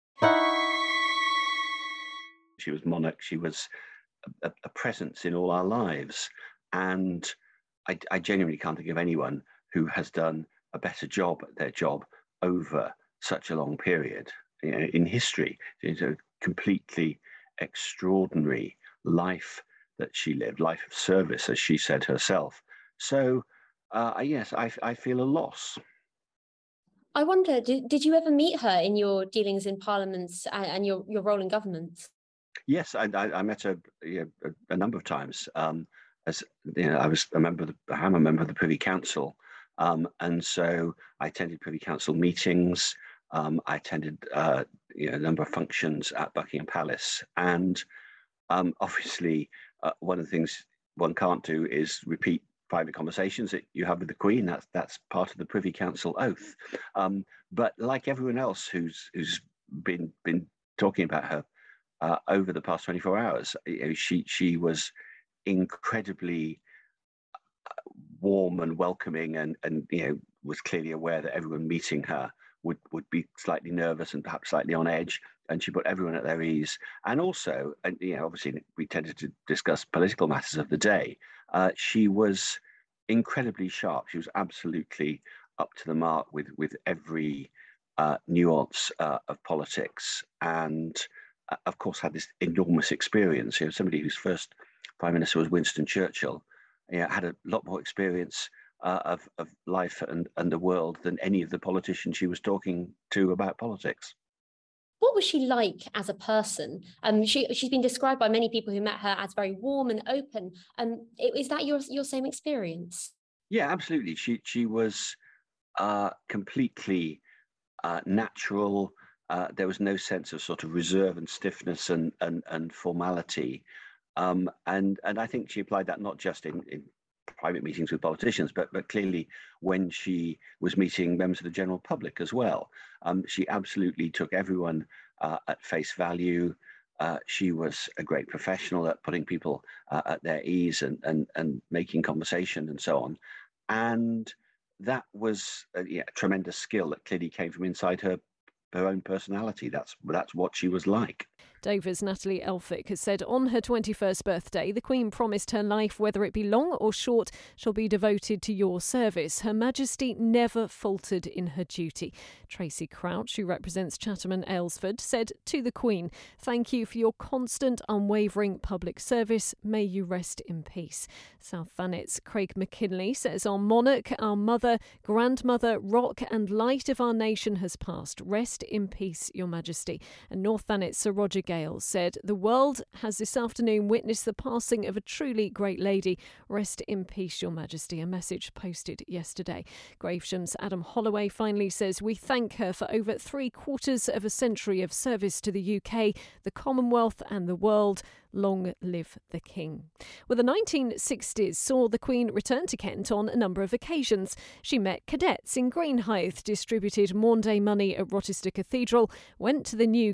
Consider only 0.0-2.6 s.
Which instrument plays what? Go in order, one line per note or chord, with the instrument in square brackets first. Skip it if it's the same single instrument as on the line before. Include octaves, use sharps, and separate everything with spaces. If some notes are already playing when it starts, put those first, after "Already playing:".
[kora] D#4 E4 F#5 [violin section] C#6 B6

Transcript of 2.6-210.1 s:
She was monarch. She was a, a presence in all our lives, and I, I genuinely can't think of anyone who has done a better job at their job over such a long period you know, in history. It's a completely extraordinary life that she lived, life of service, as she said herself. So, uh, yes, I, I feel a loss. I wonder, did, did you ever meet her in your dealings in parliaments and, and your, your role in government? Yes, I, I, I met her you know, a, a, number of times. Um, as you know, I was a member of the, I'm a member of the Privy Council, um, and so I attended Privy Council meetings. Um, I attended uh, you know, a number of functions at Buckingham Palace, and um, obviously, uh, one of the things one can't do is repeat private conversations that you have with the Queen. That's that's part of the Privy Council oath. Um, but like everyone else who's who's been been talking about her uh, over the past 24 hours, you know, she she was incredibly uh, warm and welcoming, and and you know was clearly aware that everyone meeting her would would be slightly nervous and perhaps slightly on edge, and she put everyone at their ease. And also, and you know, obviously we tended to discuss political matters of the day. Uh, she was incredibly sharp. She was absolutely up to the mark with with every uh, nuance uh, of politics, and uh, of course had this enormous experience. You know, somebody whose first prime minister was Winston Churchill. Know, had a lot more experience uh, of, of life and, and the world than any of the politicians she was talking to about politics. What was she like as a person? Um, she she's been described by many people who met her as very warm and open. Um, is that your your same experience? Yeah, absolutely. She she was uh, completely uh, natural. Uh, there was no sense of sort of reserve and stiffness and and, and formality. Um, and and I think she applied that not just in, in private meetings with politicians, but but clearly when she was meeting members of the general public as well, um, she absolutely took everyone uh, at face value. Uh, she was a great professional at putting people uh, at their ease and, and and making conversation and so on, and that was a yeah, tremendous skill that clearly came from inside her her own personality. That's that's what she was like. Dover's Natalie Elphicke has said on her 21st birthday, the Queen promised her life, whether it be long or short, shall be devoted to your service. Her Majesty never faltered in her duty. Tracey Crouch, who represents Chatham and Aylesford, said to the Queen, Thank you for your constant, unwavering public service. May you rest in peace. South Thanet's Craig Mackinlay says, Our monarch, our mother, grandmother, rock and light of our nation has passed. Rest in peace, Your Majesty. And North Thanet Sir Roger Gale said, The world has this afternoon witnessed the passing of a truly great lady. Rest in peace, Your Majesty. A message posted yesterday. Gravesham's Adam Holloway finally says, We thank her for over three quarters of a century of service to the UK, the Commonwealth, and the world. Long live the King. Well, the 1960s saw the Queen return to Kent on a number of occasions. She met cadets in Greenhithe, distributed Maundy money at Rochester Cathedral, went to the new